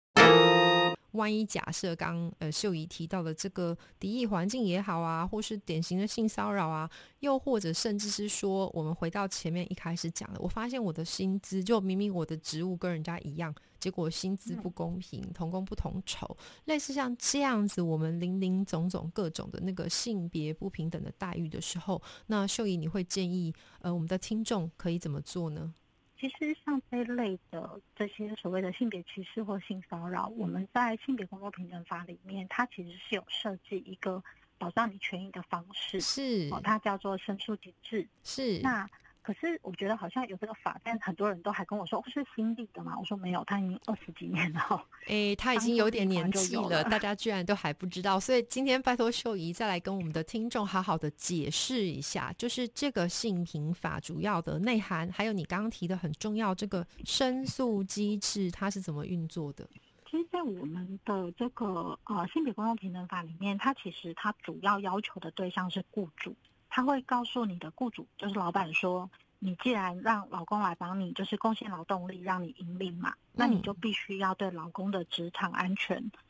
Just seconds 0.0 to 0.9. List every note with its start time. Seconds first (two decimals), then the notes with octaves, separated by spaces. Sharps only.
0.17 E3 F3 A#3 A4 A#5 D#6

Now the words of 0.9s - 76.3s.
万一假设刚呃秀仪提到的这个敌意环境也好啊，或是典型的性骚扰啊，又或者甚至是说我们回到前面一开始讲的，我发现我的薪资就明明我的职务跟人家一样，结果薪资不公平，同工不同酬，类似像这样子，我们林林总总各种的那个性别不平等的待遇的时候，那秀仪你会建议呃我们的听众可以怎么做呢？其实像这一类的这些所谓的性别歧视或性骚扰，我们在性别工作平等法里面，它其实是有设计一个保障你权益的方式，是哦，它叫做申诉机制。是那可是我觉得好像有这个法，但很多人都还跟我说，哦是新立的嘛？我说没有，他已经二十几年了哦。诶， 他已经有点年纪了，大家居然都还不知道，所以今天拜托秀仪再来跟我们的听众好好的解释一下，就是这个性平法主要的内涵，还有你刚刚提的很重要这个申诉机制，它是怎么运作的？其实，在我们的这个呃性别公共平等法里面，它其实它主要要求的对象是雇主，他会告诉你的雇主，就是老板说，你既然让老公来帮你，就是贡献劳动力，让你盈利嘛，那你就必须要对老公的职场安全，